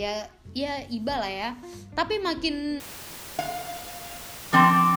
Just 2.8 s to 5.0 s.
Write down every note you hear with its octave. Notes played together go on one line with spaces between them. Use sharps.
F5
F3 C4 D6